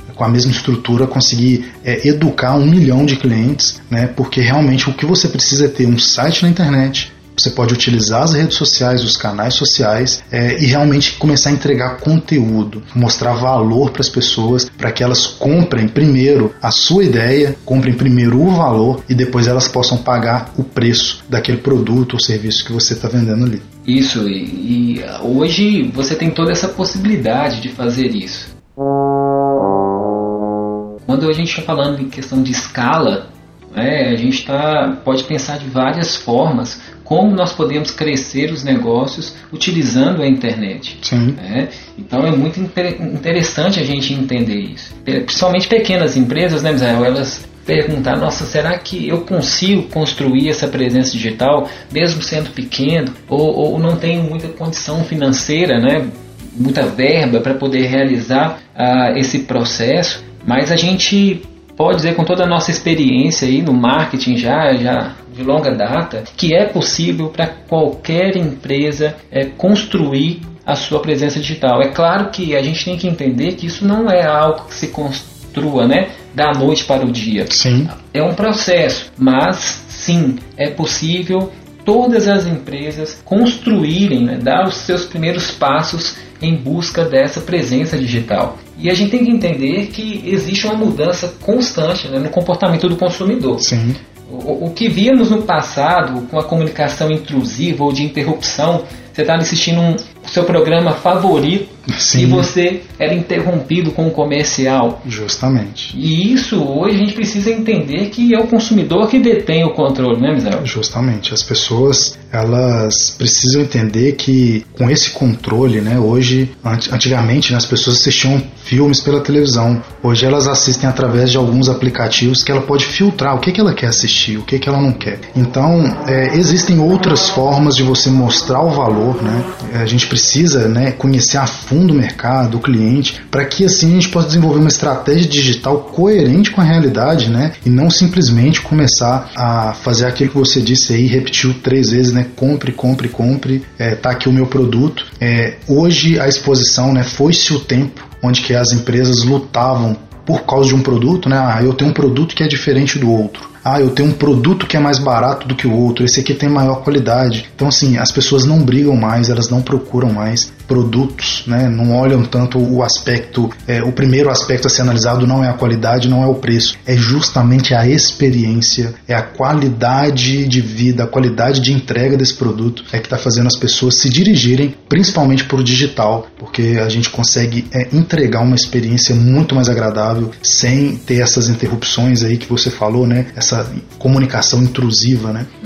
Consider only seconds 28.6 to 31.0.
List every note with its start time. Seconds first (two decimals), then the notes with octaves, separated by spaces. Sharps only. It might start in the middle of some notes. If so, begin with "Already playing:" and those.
28.79 C#3
29.59 G2
30.00 G#2
30.39 G#2